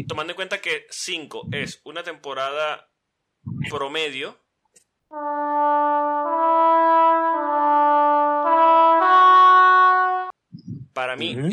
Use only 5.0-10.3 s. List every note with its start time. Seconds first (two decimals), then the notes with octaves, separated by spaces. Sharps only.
5.14 D4
6.24 E4
7.34 D4
8.43 E4
8.98 F#4